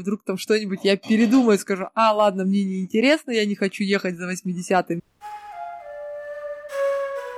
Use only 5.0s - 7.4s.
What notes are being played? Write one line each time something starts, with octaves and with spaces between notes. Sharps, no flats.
G#5
F5
D5
C#5
B4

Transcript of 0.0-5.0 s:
вдруг там что-нибудь я передумаю, скажу, а, ладно, мне не интересно, я не хочу ехать за 80-м